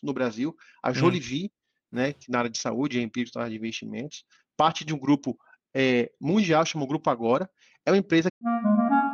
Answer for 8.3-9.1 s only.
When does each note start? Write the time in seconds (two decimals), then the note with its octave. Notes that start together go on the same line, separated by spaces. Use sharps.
8.44 A#3
8.63 G#3
8.77 A#3
8.90 C#4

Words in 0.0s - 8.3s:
no Brasil, a hum. Jolivie, hum. né, que na área de saúde, a Empíricos na área de investimentos, parte de um grupo é, mundial, chama o Grupo Agora, é uma empresa